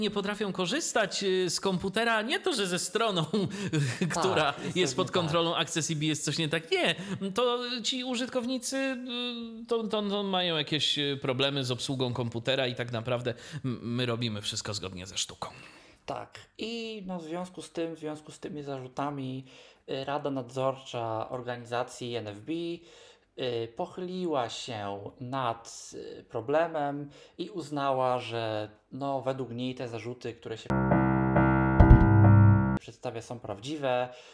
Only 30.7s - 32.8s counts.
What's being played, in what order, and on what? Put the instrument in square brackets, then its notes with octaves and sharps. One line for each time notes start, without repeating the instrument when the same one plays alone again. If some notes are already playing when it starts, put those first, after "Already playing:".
Already playing: [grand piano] C2 C3
C2
C2
[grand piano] C2 [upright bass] G#2
[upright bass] A#2
G#2
[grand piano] C2